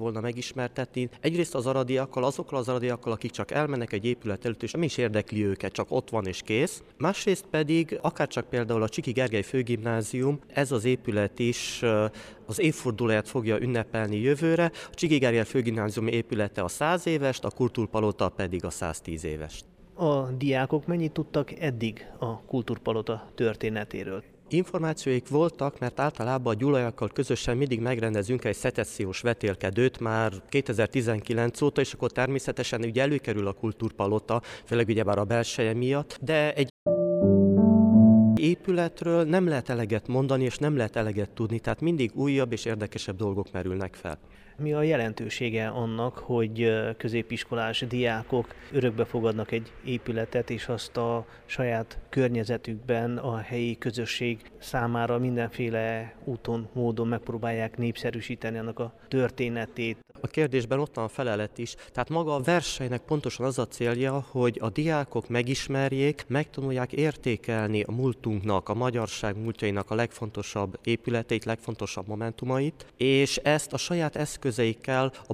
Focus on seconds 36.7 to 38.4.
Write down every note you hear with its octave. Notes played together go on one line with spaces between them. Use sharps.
F3 D5
G2
A3
A2